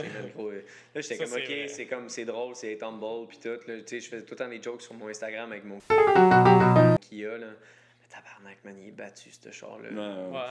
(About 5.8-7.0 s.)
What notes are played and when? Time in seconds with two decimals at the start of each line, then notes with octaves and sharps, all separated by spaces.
5.90 A4
5.98 G#4
6.07 G4
6.15 F#3 F#4
6.30 B2 F#4
6.45 F#3 G4
6.60 B2 F#4
6.76 F3 D#4